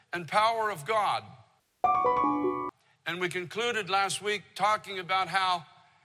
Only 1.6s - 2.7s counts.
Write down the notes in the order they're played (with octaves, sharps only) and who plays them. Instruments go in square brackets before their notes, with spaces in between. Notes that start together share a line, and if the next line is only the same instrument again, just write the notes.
[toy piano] F#5 [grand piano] D6
[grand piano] C#6
[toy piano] B4 [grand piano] B5
[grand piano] C#6
[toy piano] D4
F#4